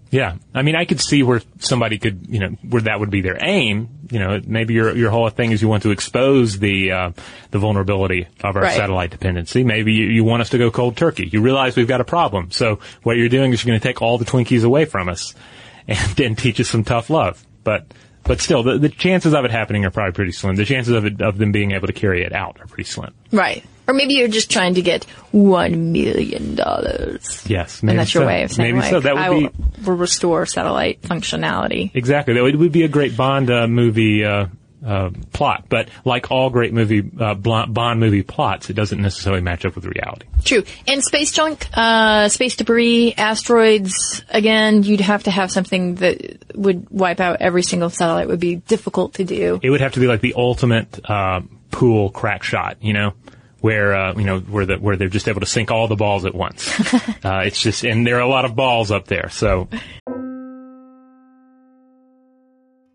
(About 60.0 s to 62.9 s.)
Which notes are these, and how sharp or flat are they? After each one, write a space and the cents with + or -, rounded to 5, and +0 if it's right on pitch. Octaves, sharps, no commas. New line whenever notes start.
C4 -20